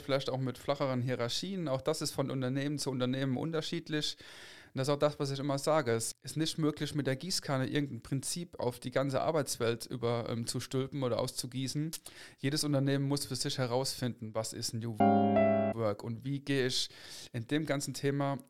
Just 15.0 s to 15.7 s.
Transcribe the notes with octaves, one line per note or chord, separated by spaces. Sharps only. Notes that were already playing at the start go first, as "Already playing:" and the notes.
Already playing: G#2 G3 C#4 F5 G5
E5